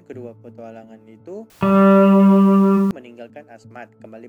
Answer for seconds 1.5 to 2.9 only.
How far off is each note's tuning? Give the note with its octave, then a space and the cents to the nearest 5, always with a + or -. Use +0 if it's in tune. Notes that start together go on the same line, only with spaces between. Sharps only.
G3 -5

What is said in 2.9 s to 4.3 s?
meninggalkan Asmat, kembali